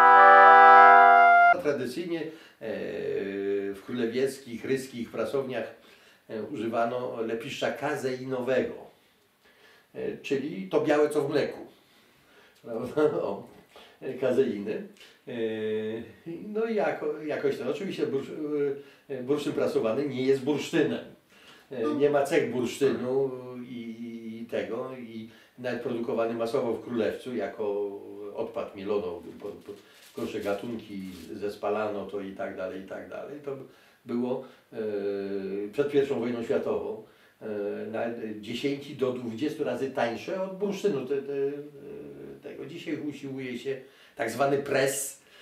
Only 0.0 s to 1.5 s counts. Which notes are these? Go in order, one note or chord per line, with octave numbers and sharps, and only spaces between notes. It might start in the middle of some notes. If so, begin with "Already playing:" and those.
Already playing: B3 E4 G4
D5
E5
F5